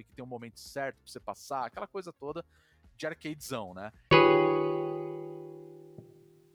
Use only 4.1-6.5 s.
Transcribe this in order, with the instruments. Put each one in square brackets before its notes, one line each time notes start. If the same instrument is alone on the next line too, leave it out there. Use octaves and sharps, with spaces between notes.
[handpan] D#3 F4 G4 [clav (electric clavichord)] G#4 B4 C#5